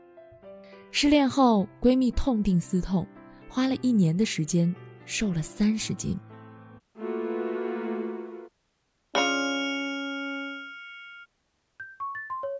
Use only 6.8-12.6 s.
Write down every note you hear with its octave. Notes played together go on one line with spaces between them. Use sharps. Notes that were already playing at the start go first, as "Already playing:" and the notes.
A3 A#3 F4 F#4 B4
C#3 C#4 D4 F4 F6 C#7 F7
G6
C#6
A6
C6
C#5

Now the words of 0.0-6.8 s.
失恋后，闺蜜痛定思痛，花了一年的时间瘦了三十斤。